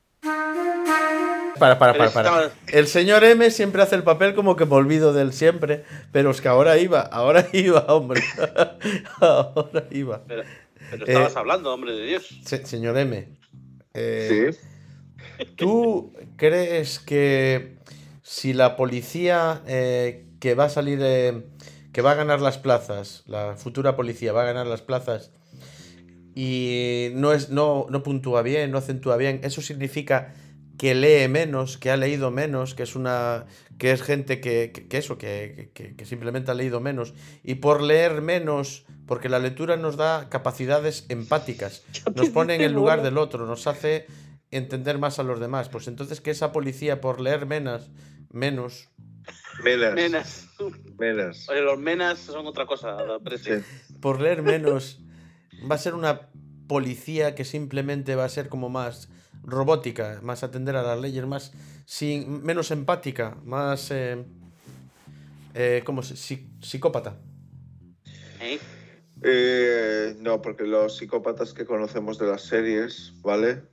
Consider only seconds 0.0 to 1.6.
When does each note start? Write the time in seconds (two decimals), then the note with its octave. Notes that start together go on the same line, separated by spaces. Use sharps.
0.23 D#4
0.54 F4
0.86 D#4
1.17 F4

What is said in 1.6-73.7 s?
para, para, para. necesitaba- El señor M siempre hace el papel como que me olvido de él siempre, pero es que ahora iba, ahora iba, hombre. ahora iba. Pero, pero Eh, estabas hablando, hombre de Dios. Se- señor M, eh, Sí. ¿tú crees que si la policía eh, que va a salir, eh, que va a ganar las plazas, la futura policía va a ganar las plazas y no, es, no, no puntúa bien, no acentúa bien, eso significa que lee menos, que ha leído menos, que es una que es gente que, que- que eso, que, que- que simplemente ha leído menos. Y por leer menos, porque la lectura nos da capacidades empáticas, nos pone en el lugar del otro, nos hace entender más a los demás. Pues entonces que esa policía por leer menos, menos, Menas. Menas. Menas. Oye, los menas son otra cosa. Sí. por leer menos, va a ser una policía que simplemente va a ser como más robótica, más atender a las leyes, más sin, menos empática, más eh, eh, ¿cómo se- psi- psicópata. ¿Eh? Eh, no, porque los psicópatas que conocemos de las series, ¿vale?